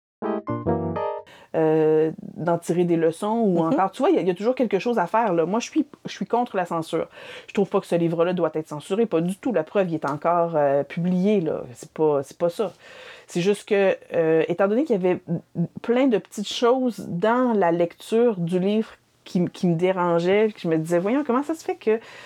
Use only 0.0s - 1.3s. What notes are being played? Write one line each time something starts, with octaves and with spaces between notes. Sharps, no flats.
G#3 A3 E4 G4 D#5
A#2 D4 C6
F#2 E3 F#3 A#3
G#4 A#4 D5 D#5 A5 A#5